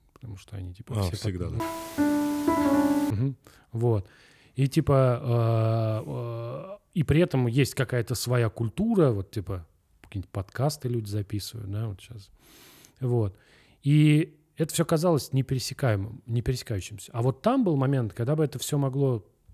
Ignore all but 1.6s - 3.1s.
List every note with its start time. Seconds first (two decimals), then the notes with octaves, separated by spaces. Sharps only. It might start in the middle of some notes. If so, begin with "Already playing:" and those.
Already playing: E4
1.98 D4
2.47 E4
2.56 D4
2.65 C#4
2.73 D4